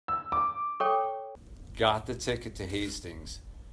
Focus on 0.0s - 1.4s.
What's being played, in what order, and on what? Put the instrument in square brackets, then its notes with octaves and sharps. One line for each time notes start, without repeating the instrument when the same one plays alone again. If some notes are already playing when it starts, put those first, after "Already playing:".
[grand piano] E6
D6
[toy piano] A4 C#5 G5 C#6